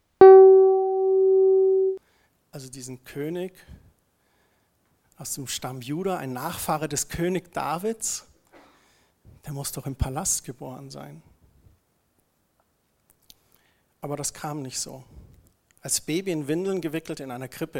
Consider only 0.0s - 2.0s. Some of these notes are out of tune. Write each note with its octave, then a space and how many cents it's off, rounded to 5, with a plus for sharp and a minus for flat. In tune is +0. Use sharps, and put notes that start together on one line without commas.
G4 -45